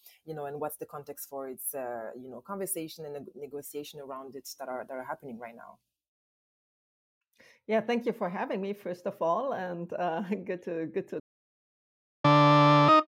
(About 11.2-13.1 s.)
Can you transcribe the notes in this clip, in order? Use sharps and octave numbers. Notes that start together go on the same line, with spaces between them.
D3
D#4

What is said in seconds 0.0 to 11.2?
You know, and what's the context for its, uh, you know, conversation and negotiation around it that are that are happening right now? Yeah, thank you for having me, first of all, and uh, good to good to